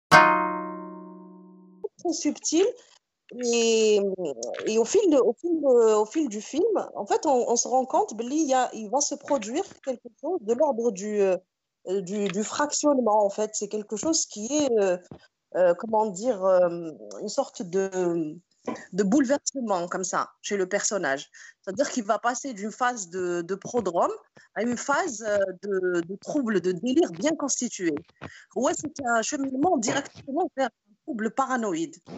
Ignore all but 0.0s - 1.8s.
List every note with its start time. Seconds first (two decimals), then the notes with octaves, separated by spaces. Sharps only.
0.12 F#3 D#4 F4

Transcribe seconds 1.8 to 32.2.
très subtil. Et, et au fil, de, au fil, de- au fil du film, en fait, on, on se rend compte, Billy, il y a, il va se produire quelque chose de l'ordre du, euh, du, du fractionnement. En fait, c'est quelque chose qui est, euh, euh, comment dire, euh, une sorte de, de bouleversement comme ça chez le personnage. C'est-à-dire qu'il va passer d'une phase de, de prodrome à une phase euh, de, trouble, de délire bien constitué. Ouais, c'est un cheminement directement vers un trouble paranoïde?